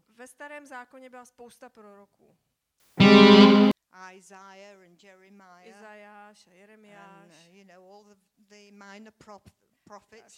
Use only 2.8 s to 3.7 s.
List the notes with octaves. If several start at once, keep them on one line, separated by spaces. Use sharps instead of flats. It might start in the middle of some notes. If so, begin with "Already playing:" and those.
G3 G#3 C4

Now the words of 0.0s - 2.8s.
Ve starém zákoně byla spousta proroků.